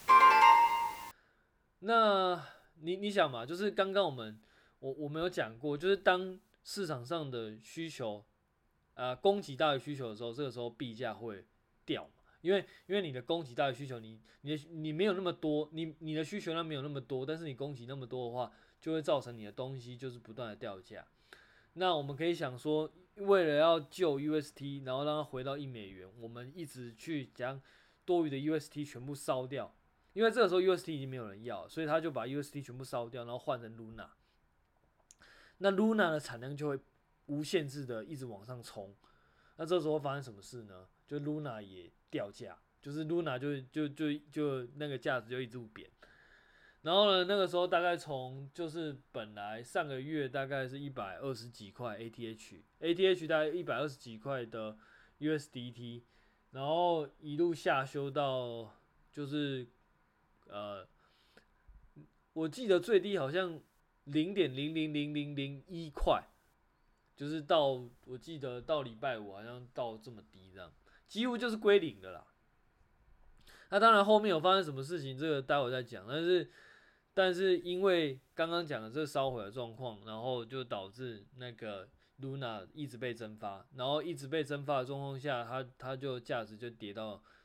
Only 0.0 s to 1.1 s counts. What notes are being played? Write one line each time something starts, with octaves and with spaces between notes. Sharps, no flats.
A#3 D4 G4 C6 D6
A#5 C6
A5 B5
A#5 C6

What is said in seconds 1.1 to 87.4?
那你你想嘛，就是刚刚我们我我们有讲过，就是当市场上的需求，呃，供给大于需求的时候，这个时候币价会掉嘛，因为因为你的供给大于需求，你你的你没有那么多，你你的需求量没有那么多，但是你供给那么多的话，就会造成你的东西就是不断的掉价。那我们可以想说，为了要救 UST，然后让它回到一美元，我们一直去将 多余的 UST 全部烧掉，因为这个时候 UST 已经没有人要，所以他就把 UST 全部烧掉，然后换成 Luna。那 Luna 的产量就会 无限制的一直往上冲。那这时候发生什么事呢？就 Luna 也掉价，就是 Luna 就就就就那个价值就一直贬。然后呢，那个时候大概从就是本来上个月大概是一百二十几块 ATH，ATH 大概一百二十几块的 USDT，然后一路下修到就是呃，我记得最低好像零点零零零零零一块。就是到我记得到礼拜五好像到这么低这样，几乎就是归零的啦。那当然后面有发生什么事情，这个待会再讲。但是但是因为刚刚讲的这个烧毁的状况，然后就导致那个 Luna 一直被蒸发，然后一直被蒸发的状况下，它它就价值就跌到